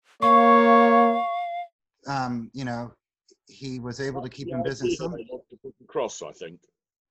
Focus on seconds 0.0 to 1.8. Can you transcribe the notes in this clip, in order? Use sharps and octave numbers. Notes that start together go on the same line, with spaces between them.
A#3 C#5 F5 C#6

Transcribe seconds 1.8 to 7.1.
um, you know he was able to keep The in business. idea Some, they want to put across, I think.